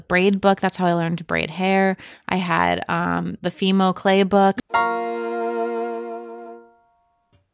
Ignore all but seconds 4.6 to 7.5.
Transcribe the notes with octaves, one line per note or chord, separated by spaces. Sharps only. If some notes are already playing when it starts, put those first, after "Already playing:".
A#3 F4 F5 A#5 C#6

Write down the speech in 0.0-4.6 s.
braid book. That's how I learned to braid hair. I had um, the Fimo clay book.